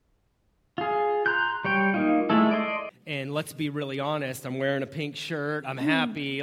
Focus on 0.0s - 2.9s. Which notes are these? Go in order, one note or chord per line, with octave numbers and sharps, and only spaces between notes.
F4 G#4
A#5 C6 F#6 G6
G3 C#5 G5
A#3 D#4 F4
G#3 A3 E4 A4
D5 D#5 C6